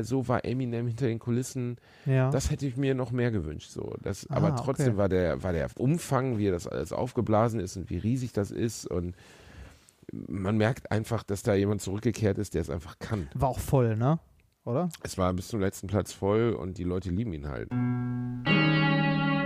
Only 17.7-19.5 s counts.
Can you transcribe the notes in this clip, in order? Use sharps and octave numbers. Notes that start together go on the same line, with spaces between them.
B2
D#3 G3 G#3 C#4